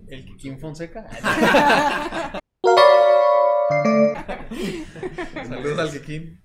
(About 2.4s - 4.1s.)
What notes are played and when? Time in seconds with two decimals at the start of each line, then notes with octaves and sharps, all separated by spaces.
2.64 F#4 A#4 F5
2.77 C#5 D5 F5 B5 C#6
3.70 D3 D5 C7
3.85 A3 D5